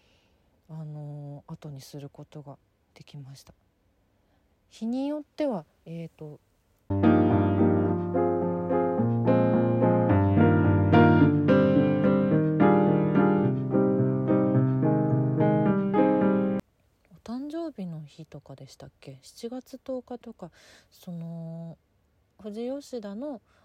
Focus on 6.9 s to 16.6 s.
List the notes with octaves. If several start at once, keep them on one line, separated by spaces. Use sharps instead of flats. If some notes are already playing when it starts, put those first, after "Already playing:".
Already playing: G2
F3 A#3 D#4 G4
G2
F3 A#3 D#4 G4
F3
C4 F4 G#4
F3
C4 F4 G#4
A#2
F3 G#3 C4
A#2
F3 G#3 C4
G2
D#3 A#3 F4 A#4
G2
D#3 A#3 F4 A#4
D3
G3 C4
D3
G3 C4
D#3
G3 D4 F4 G#4
D#3
G3 D4 F4 G#4
C3
G3 C4 D#4 G4
C3
G3 C4 D#4 G4
C3
D#3 G#3
C3
D#3 G#3
G3
C4 D#4 G#4
G3